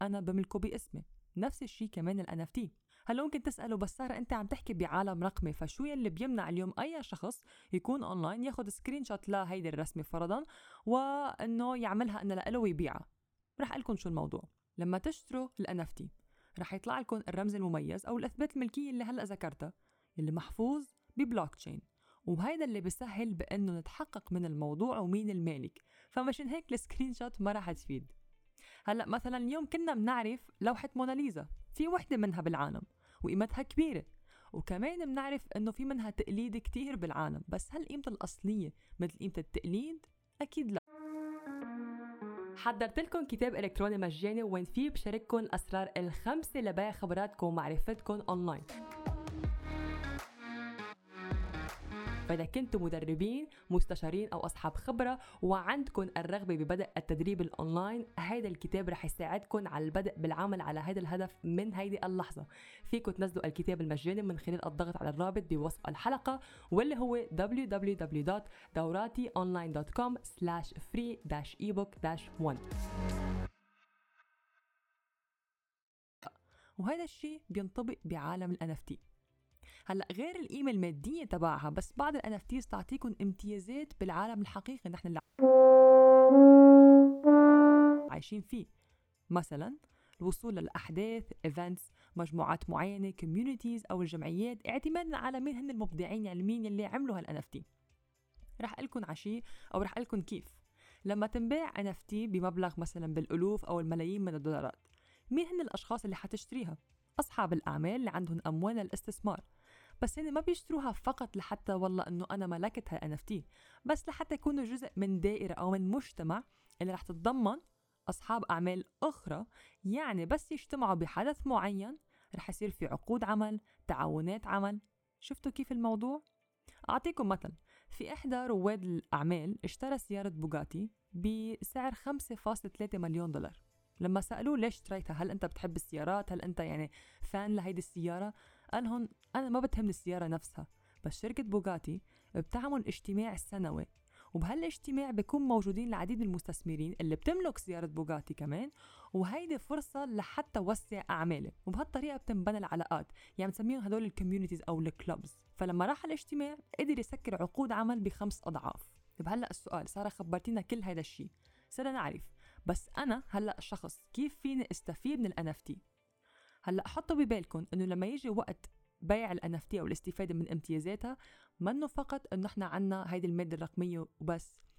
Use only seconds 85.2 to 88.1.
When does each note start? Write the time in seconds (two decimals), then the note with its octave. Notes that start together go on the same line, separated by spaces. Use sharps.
85.41 C4
86.32 C#4
87.26 D4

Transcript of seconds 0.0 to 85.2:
أنا بملكه باسمي. نفس الشيء كمان ال NFT هلا ممكن تسألوا بس سارة أنت عم تحكي بعالم رقمي فشو يلي بيمنع اليوم أي شخص يكون أونلاين ياخد screenshot لهيدي الرسمة فرضا وإنه يعملها إنه لإله ويبيعها؟ رح قلكم شو الموضوع. لما تشتروا ال NFT رح يطلع لكم الرمز المميز أو الإثبات الملكية اللي هلأ ذكرتها اللي محفوظ ببلوك تشين وهيدا اللي بيسهل بإنه نتحقق من الموضوع ومين المالك. فمشان هيك ال screenshot ما رح تفيد. هلا مثلا اليوم كنا بنعرف لوحة موناليزا في وحدة منها بالعالم وقيمتها كبيرة وكمان بنعرف إنه في منها تقليد كتير بالعالم بس هل قيمتها الأصلية مثل قيمة التقليد؟ أكيد لا حضرت لكم كتاب إلكتروني مجاني وين فيه بشارككم الأسرار الخمسة لبيع خبراتكم ومعرفتكم أونلاين فإذا كنتم مدربين مستشارين أو أصحاب خبرة وعندكم الرغبة ببدء التدريب الأونلاين هذا الكتاب رح يساعدكم على البدء بالعمل على هذا الهدف من هيدي اللحظة. فيكم تنزلوا الكتاب المجاني من خلال الضغط على الرابط بوصف الحلقة واللي هو www.daurationline.com slash free ebook 1 وهذا الشيء بينطبق بعالم ال NFT هلا غير القيمه المادية تبعها بس بعض ال NFTs تعطيكم امتيازات بالعالم الحقيقي نحن اللي